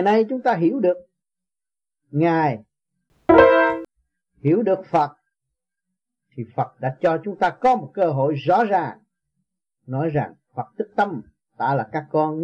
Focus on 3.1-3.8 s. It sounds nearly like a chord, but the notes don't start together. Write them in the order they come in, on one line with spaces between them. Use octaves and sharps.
E4 A#4 C5